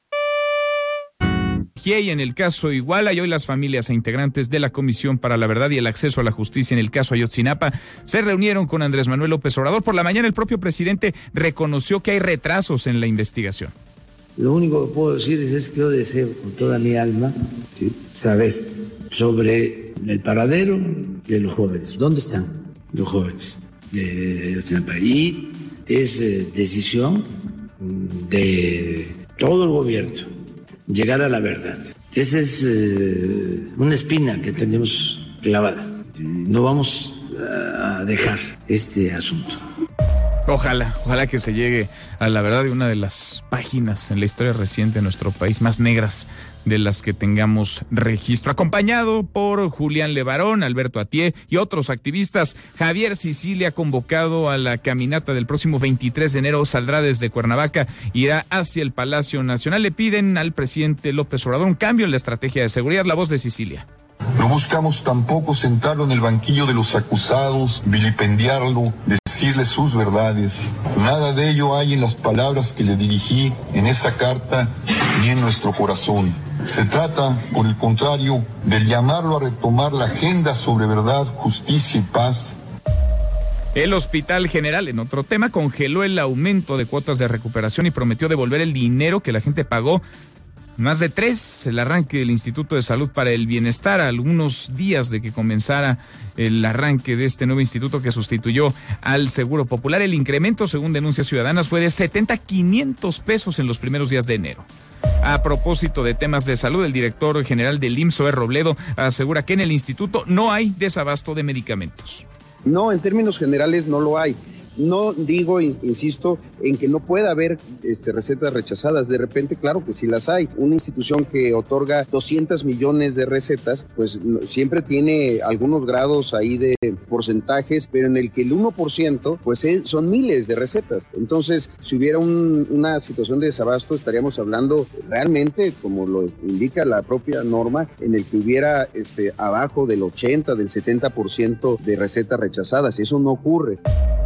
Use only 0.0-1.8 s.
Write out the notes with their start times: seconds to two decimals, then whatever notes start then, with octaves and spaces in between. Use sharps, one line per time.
0.13 D5
1.21 B1 F2 G#2 F#4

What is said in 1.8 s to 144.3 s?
GIEI en el caso Iguala y hoy las familias e integrantes de la Comisión para la Verdad y el Acceso a la Justicia en el caso Ayotzinapa se reunieron con Andrés Manuel López Obrador. Por la mañana el propio presidente reconoció que hay retrasos en la investigación. Lo único que puedo decir es, que yo deseo con toda mi alma saber sobre el paradero de los jóvenes. ¿Dónde están? los jóvenes de Ayotzinapa. Y es eh, decisión de todo el gobierno llegar a la verdad. Esa es eh, una espina que tenemos clavada. No vamos a dejar este asunto. Ojalá, ojalá que se llegue a la verdad de una de las páginas en la historia reciente de nuestro país más negras de las que tengamos registro. Acompañado por Julián Levarón, Alberto Atié y otros activistas, Javier Sicilia convocado a la caminata del próximo 23 de enero, saldrá desde Cuernavaca, irá hacia el Palacio Nacional. Le piden al presidente López Obrador un cambio en la estrategia de seguridad. La voz de Sicilia. No buscamos tampoco sentarlo en el banquillo de los acusados, vilipendiarlo, decirle sus verdades. Nada de ello hay en las palabras que le dirigí en esa carta ni en nuestro corazón. Se trata, por el contrario, de llamarlo a retomar la agenda sobre verdad, justicia y paz el Hospital General, en otro tema, congeló el aumento de cuotas de recuperación y prometió devolver el dinero que la gente pagó más de tres, el arranque del Instituto de Salud para el Bienestar, algunos días de que comenzara el arranque de este nuevo instituto que sustituyó al Seguro Popular. El incremento, según denuncias ciudadanas, fue de 70 a 500 pesos en los primeros días de enero. A propósito de temas de salud, el director general del IMSO, e. Robledo, asegura que en el instituto no hay desabasto de medicamentos. No, en términos generales no lo hay. No digo, insisto, en que no pueda haber este, recetas rechazadas. De repente, claro que sí las hay. Una institución que otorga 200 millones de recetas, pues siempre tiene algunos grados ahí de porcentajes, pero en el que el 1%, pues son miles de recetas. Entonces, si hubiera una situación de desabasto, estaríamos hablando realmente, como lo indica la propia norma, en el que hubiera este, abajo del 80, del 70% de recetas rechazadas. Eso no ocurre.